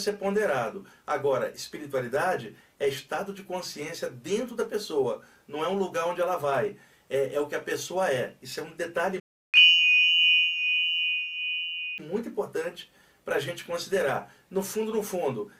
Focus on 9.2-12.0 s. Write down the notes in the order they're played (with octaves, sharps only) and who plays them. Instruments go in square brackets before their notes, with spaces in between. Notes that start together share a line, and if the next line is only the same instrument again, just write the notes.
[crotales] D#7 F7 F#7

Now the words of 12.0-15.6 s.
muito importante para a gente considerar. No fundo, no fundo,